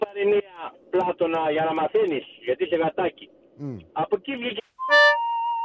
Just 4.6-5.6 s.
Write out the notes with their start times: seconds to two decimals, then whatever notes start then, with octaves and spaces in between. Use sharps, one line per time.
4.79 C6
4.90 D5 A#5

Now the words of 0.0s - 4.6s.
παροιμία Πλάτωνα για να μαθαίνεις, γιατί είσαι γατάκι. Μμ. Από εκεί βγήκε